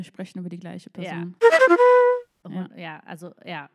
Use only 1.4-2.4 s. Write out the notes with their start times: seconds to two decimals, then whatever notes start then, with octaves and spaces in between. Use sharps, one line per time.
1.42 A#4
1.51 E5
1.60 C5
1.69 F4
1.78 B4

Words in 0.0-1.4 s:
sprechen über die gleiche Person.